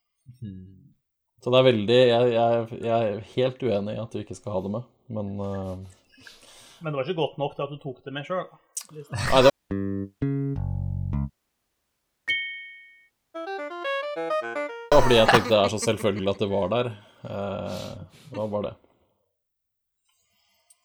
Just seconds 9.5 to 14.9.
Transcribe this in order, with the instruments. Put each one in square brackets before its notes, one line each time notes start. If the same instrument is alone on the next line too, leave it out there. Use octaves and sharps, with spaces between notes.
[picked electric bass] G2
C#3
F#1
C#2
[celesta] A#6 C#7 G7
[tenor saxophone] E4
G4
D4
F4
C#5
D5
E3
D#5
A#2
D4
A#4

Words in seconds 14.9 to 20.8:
var fordi jeg tenkte det er så selvfølgelig at det var der. Uh, det var bare det.